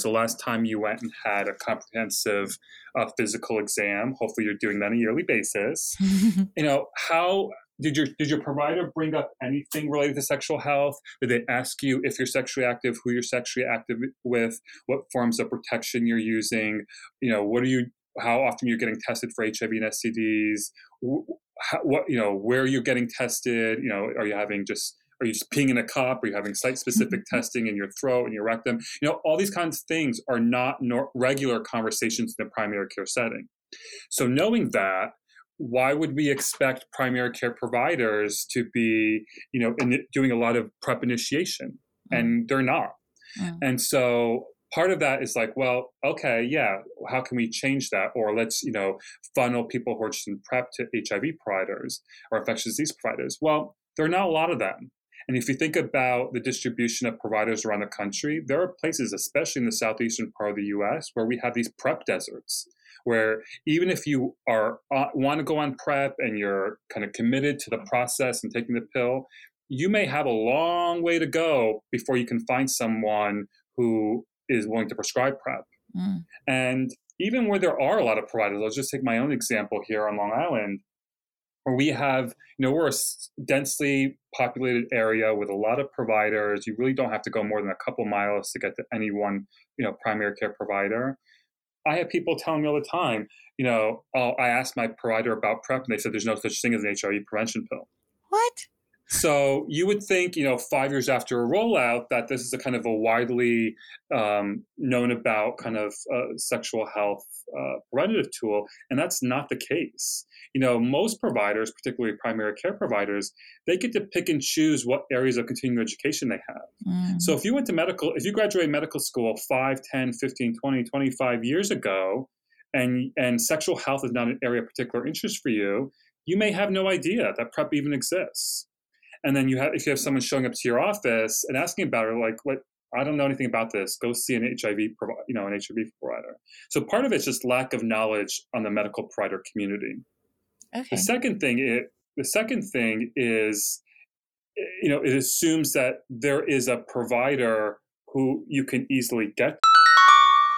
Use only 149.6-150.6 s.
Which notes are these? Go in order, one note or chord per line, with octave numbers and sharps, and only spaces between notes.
E6
F#6
A#6
C#6
D6